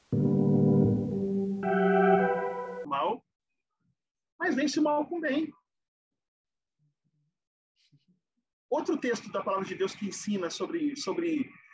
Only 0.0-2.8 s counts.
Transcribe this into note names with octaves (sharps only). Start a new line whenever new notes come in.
A2 D3 G3 A#3 B3
G3
F#3 G4 E5 F#5 G5
B4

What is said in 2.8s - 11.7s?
mal, mas vence o mal com bem. Outro texto da palavra de Deus que ensina sobre, sobre